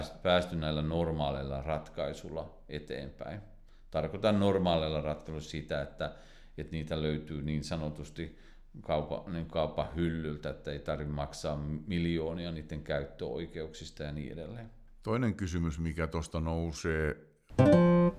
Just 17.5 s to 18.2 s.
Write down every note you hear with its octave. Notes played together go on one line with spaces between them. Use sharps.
C3
D4
F3